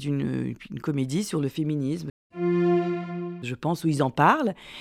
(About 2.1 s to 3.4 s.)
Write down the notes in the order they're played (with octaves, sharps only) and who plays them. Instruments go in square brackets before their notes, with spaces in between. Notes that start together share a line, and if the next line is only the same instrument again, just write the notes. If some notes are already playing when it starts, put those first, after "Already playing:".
[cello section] F3 F4